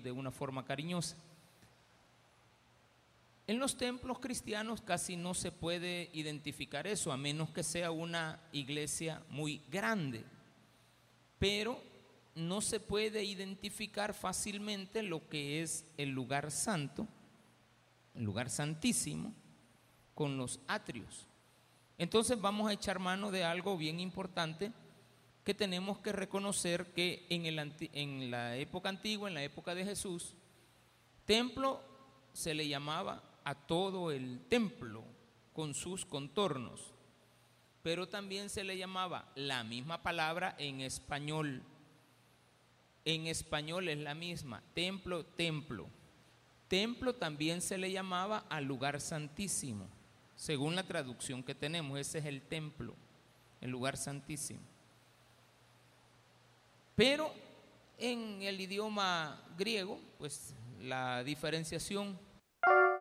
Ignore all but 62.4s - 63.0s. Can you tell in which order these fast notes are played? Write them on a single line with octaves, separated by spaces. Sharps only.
F5 F#4 D5